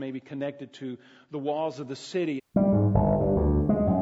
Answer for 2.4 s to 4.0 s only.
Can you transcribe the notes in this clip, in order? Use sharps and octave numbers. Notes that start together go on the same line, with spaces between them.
G3
G#2
G1
G2
D2
G#3
F#2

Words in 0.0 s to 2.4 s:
maybe connected to the walls of the city